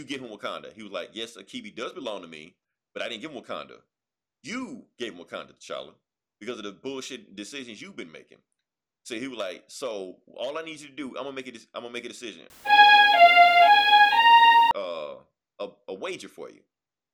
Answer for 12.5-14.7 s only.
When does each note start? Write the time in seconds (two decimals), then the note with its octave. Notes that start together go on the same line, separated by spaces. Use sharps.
12.69 G#5
13.18 F5
13.67 G#5
14.15 A#5